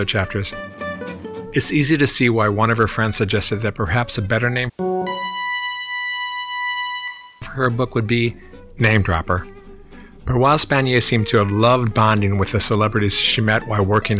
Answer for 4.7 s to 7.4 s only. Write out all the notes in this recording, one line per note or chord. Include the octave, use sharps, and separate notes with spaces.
F#3
B5